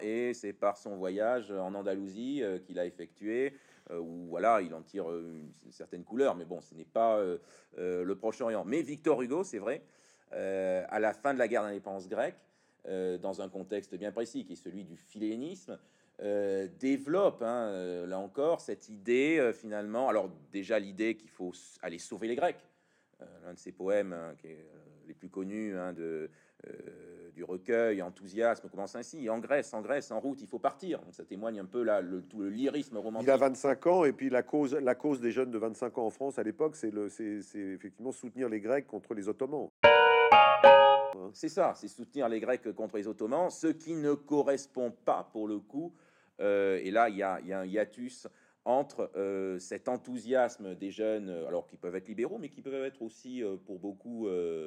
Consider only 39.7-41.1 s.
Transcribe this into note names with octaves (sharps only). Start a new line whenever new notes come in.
A#4 B4 D5 F#5
C#5 D#5 F5 G#5
G#4 C#5 G#5 A#5